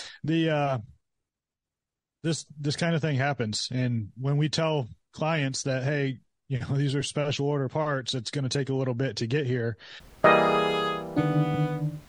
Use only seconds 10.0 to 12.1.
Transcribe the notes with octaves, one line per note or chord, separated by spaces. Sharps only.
E3 G3 A#3 G#4 D#5
D3 D#3 B3 D4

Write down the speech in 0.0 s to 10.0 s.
the, uh, this, this kind of thing happens. And when we tell clients that, Hey, you know these are special order parts it's going to take a little bit to get here